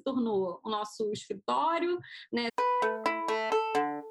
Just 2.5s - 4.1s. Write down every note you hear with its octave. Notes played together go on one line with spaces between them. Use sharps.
B4
A3
E4
A3
A4
D3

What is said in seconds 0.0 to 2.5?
tornou o nosso escritório, né?